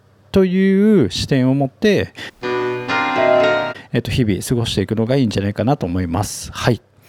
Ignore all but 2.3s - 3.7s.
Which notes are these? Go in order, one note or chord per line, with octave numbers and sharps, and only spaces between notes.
B2 D4
C4 D4 F4 A#4
A#2 D#3 F#4 E5
D3 A#4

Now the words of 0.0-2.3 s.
という視点を持って、